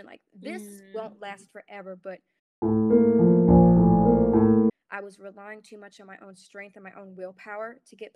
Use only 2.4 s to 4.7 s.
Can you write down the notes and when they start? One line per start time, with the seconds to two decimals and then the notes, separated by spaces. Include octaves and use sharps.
2.62 A2
2.90 A#3
3.19 F3
3.48 A#1
3.76 A2
4.05 A#3
4.33 A2